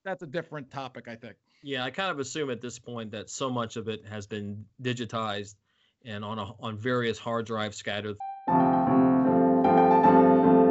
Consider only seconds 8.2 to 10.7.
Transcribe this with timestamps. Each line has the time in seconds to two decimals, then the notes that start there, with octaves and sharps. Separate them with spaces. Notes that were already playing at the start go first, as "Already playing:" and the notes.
Already playing: G5
8.47 D2 C3 F3 C4 A5
8.60 G5
8.73 G5
8.86 D2 C3 F3 C4
9.25 G2 F3 A3 C4
9.64 G2 F3 A3 C4 G5
9.77 G5
9.91 A5
10.03 G2 F3 A3 C4 A5
10.43 G2 F3 A3 C4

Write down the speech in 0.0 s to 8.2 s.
that's a different topic, I think. Yeah, I kind of assume at this point that so much of it has been digitized and on a, on various hard drives scattered